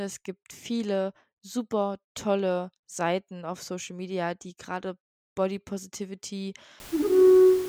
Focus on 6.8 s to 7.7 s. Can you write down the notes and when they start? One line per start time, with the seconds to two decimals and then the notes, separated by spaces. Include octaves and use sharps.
6.92 E4
6.98 D4
7.03 G#4
7.09 F#4